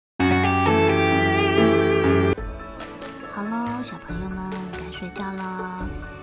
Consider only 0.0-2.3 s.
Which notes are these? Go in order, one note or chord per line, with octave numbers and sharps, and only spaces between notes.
F#2 F#4
F#4
G4
E3 A3 E4 A4
G4
F#2
E3 A3 E4
F#2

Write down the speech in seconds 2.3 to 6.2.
好喽，小朋友们该睡觉了，